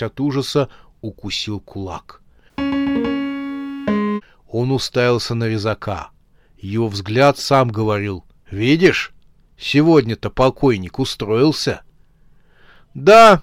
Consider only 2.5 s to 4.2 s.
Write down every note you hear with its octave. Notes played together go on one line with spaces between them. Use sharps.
C#4
C#4
C#4
A#3
C#4
G#3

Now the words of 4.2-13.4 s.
Он уставился на резака. Его взгляд сам говорил. «Видишь, сегодня-то покойник устроился». «Да,